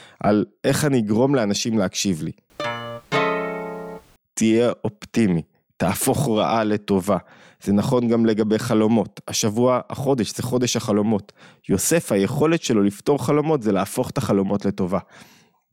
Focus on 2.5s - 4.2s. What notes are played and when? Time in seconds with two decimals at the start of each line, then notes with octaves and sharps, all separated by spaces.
2.60 A#2 D5
3.12 F3 G#3 C#4 A4 D#5 E5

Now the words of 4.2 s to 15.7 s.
תהיה אופטימי. תהפוך רעה לטובה. זה נכון גם לגבי חלומות. השבוע, החודש, זה חודש החלומות. יוסף, היכולת שלו לפתור חלומות זה להפוך את החלומות לטובה.